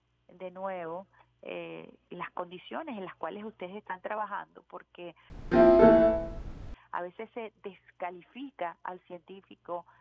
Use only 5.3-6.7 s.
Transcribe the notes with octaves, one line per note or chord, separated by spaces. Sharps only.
F3 C4 E4
E3 A3 E4 A4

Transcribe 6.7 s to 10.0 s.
a veces se descalifica al científico